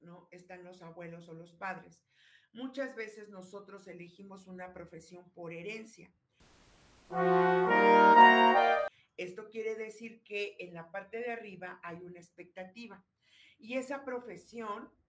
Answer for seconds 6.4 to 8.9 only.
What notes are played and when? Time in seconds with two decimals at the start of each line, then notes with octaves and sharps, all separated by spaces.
7.12 F3 F#4
7.68 G3 A#3 D#4 F4 A#4
8.15 A#3 E4 F#4 C5 A#5
8.54 A#4 D5 D#5 F5 G5